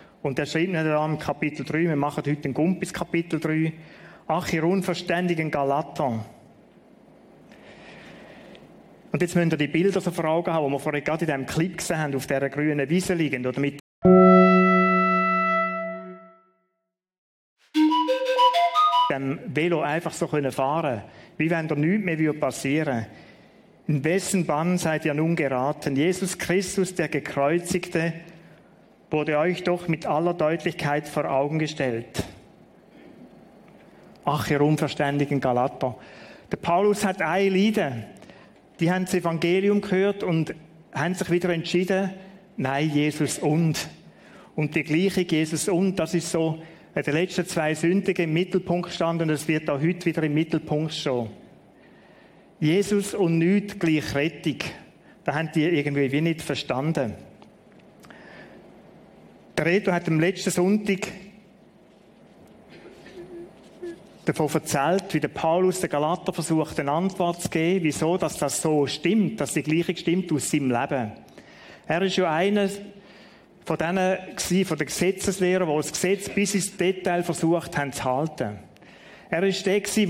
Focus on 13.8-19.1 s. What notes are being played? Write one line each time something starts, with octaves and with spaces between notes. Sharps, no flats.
F#3 E5
D#4
B5
C5
C5
B5
F5
D#6
B5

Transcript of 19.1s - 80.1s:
dem Velo einfach so können fahren Wie wenn da nichts mehr passieren würde. In wessen Bann seid ihr nun geraten? Jesus Christus, der Gekreuzigte, wurde euch doch mit aller Deutlichkeit vor Augen gestellt. Ach, ihr unverständigen Galater. Der Paulus hat ein Leiden. Die haben das Evangelium gehört und haben sich wieder entschieden, nein, Jesus und. Und die gleiche Jesus und, das ist so den letzten zwei Sündigen im Mittelpunkt standen und es wird auch heute wieder im Mittelpunkt stehen. Jesus und nichts gleich Rettung. Da haben die irgendwie wie nicht verstanden. Der Redo hat am letzten Sonntag davon erzählt, wie der Paulus der Galater versucht, eine Antwort zu geben, wieso dass das so stimmt, dass die Gleiche stimmt aus seinem Leben. Er ist ja einer von denen von den Gesetzeslehrern, die das Gesetz bis ins Detail versucht haben zu halten. Er ist der der